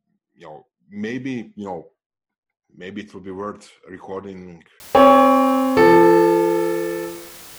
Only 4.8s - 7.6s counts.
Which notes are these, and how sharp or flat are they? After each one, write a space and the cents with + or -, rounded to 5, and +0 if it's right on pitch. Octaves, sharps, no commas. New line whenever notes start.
C4 +0 C#5 +20 G#5 -40
F3 -40 A4 +0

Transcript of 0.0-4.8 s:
you know maybe you know maybe it will be worth recording